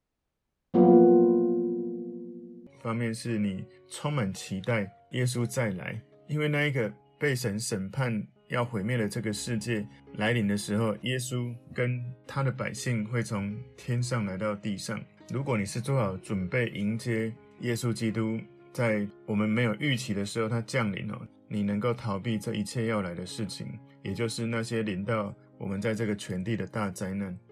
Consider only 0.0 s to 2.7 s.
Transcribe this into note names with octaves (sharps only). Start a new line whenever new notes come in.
F3 F#3 A#3 B3 F4 B4